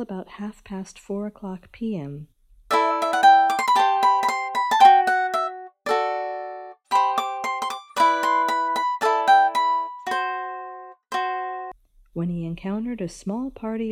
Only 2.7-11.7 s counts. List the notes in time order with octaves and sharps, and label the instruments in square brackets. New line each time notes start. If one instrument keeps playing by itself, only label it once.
[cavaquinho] E4 A4 D5 E5
E5
F#5
G5
D6
C6
B5
G4 C5 A5
B5
B5
C6
B5
A5
C5 G5
F#4
F#5
E5
F#4 A4 D5
G4 C5 B5
D6
C6
C6
D6
E4 B4 D5 D6
C6
B5
B5
E4 A4 D5 A5
G5
B5
F#4 C5
F#4 C5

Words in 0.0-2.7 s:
about half past four o'clock p.m.,